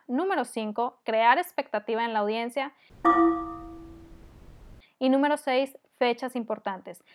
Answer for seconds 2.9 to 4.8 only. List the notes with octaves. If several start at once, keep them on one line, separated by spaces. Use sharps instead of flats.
E4 F5 D6 D#6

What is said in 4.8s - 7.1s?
Y número seis, fechas importantes.